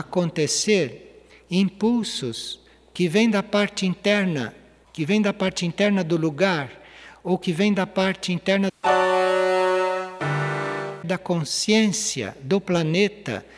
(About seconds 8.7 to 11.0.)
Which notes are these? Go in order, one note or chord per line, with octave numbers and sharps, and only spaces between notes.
F#3 D5 F#5 A5
A#2 D3 E3 G3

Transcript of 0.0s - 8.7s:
acontecer impulsos que vêm da parte interna, que vêm da parte interna do lugar, ou que vêm da parte interna